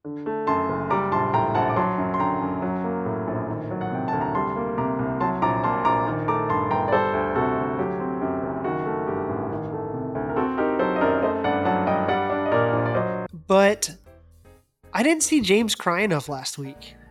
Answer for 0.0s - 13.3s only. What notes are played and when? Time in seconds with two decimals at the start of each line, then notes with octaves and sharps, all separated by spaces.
0.04 D3
0.26 A3
0.47 F#2 A5 C6
0.69 F#1
0.90 G3 A#5 D6
1.12 A#1 A5 C6
1.33 A2 G5 A#5
1.55 A#1 F#5 A5
1.69 D6
1.76 F#3 A5 C6
1.98 F#2
2.14 C6
2.19 D3 G5 A#5
2.41 F#2
2.62 F#3
2.84 A#3
3.05 A2
3.27 A#1
3.49 D#3
3.71 F#3
3.81 F#5
3.91 C3 G5
4.08 D2 A5
4.21 A#5
4.34 G3 A5 C6
4.56 A#3
4.78 C3 A#5 D6
4.99 C2
5.20 F#3 A5 C6
5.42 A#1 A#5 D6
5.64 A#2 A5 C6
5.85 A#1 A#5 D6
6.07 D#3
6.28 A3 A#5 D6
6.49 G2 A5 C6
6.71 G1 G5 A#5
6.88 D5
6.92 G3 A4 C5
7.14 D2
7.35 C3 F#4 A4
7.57 D2
7.78 F#3 G4
8.00 C4
8.21 F#2 G4
8.43 F#1
8.64 D#3 F#4
8.86 A3
9.07 G2 G4
9.29 A1
9.51 D#3
9.72 A3
9.93 C3
10.15 D2
10.29 A#4
10.36 C4 F#4 A4
10.58 D#4 G4 A#4
10.79 F#3 A4 C5
10.96 D#5
11.01 F#2 A#4 D5
11.22 A3 C5 D#5
11.44 G2 D5 F#5
11.65 F#3 F#5 A5
11.87 G2 D#5 G5
12.08 G3 D5 F#5
12.30 D4
12.46 D#5
12.52 A#2 A#4 D5
12.73 A#1
12.86 D5
12.94 F#3 C5 D#5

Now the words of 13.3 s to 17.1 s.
but I didn't see James cry enough last week.